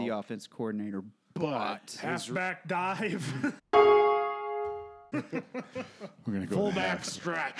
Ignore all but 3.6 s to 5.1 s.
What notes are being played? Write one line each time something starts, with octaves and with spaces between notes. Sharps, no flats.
G#4 F5 C#6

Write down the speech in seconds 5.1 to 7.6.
We're gonna go Fullback stretch.